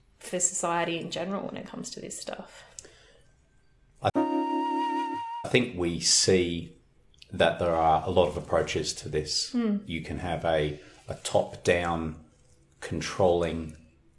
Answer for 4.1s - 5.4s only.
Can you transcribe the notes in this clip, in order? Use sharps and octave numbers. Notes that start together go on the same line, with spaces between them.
C#4 D#4 F4 A#5